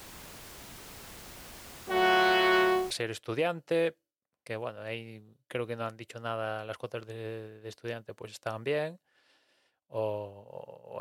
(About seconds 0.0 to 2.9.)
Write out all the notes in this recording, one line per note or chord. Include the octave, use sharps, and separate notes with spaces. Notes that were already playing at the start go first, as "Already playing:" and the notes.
F#3 A3 F4 F#4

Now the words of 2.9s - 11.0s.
ser estudiante, que bueno, ahí creo que no han dicho nada, las cuotas de, de estudiante pues estaban bien o,